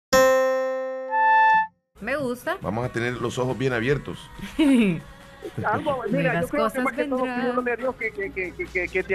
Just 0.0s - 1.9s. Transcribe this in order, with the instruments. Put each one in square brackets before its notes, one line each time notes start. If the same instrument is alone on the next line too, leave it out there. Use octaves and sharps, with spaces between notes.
[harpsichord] C4
[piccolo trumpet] A5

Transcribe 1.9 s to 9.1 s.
Me gusta. Vamos a tener los ojos bien abiertos. Algo, mira, yo creo que más que todo a Dios que, que, que, que, te